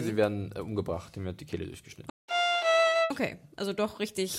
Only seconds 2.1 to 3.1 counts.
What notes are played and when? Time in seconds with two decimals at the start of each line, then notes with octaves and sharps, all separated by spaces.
2.30 F5
2.64 E5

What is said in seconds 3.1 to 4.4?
Okay, also doch richtig.